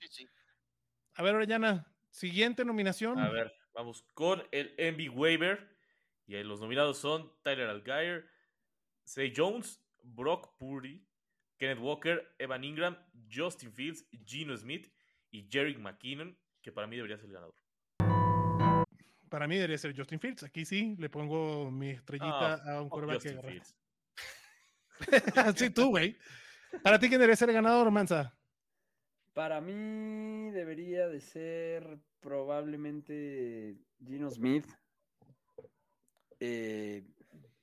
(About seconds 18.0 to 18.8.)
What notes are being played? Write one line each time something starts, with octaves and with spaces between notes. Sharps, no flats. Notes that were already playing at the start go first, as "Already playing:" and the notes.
Already playing: A#1 G#2 E3 G3 A5
B5
A1 E3 G3 B5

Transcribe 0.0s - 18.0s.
sí. A ver, Orellana, siguiente nominación. A ver, vamos con el MB Waiver. Y ahí los nominados son Tyler Algier, Zay Jones, Brock Purdy, Kenneth Walker, Evan Ingram, Justin Fields, Gino Smith y Jerick McKinnon, que para mí debería ser el ganador.